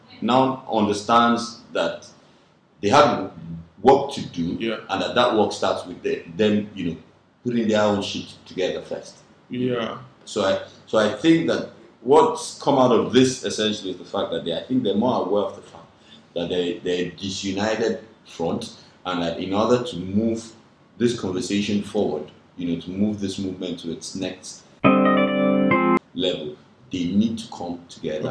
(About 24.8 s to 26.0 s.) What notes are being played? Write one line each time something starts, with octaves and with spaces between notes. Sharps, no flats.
D3 G3 C4 D#5
D#5
D5
D5
F3 G#3 C4 C5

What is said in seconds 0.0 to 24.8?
now understands that they have work to do Yeah. and that that work starts with the, them, you know, putting their own shit together first. Yeah. So I, so I think that what's come out of this essentially is the fact that they, I think they're more aware of the fact that they, they're disunited front, and that in order to move this conversation forward, you know, to move this movement to its next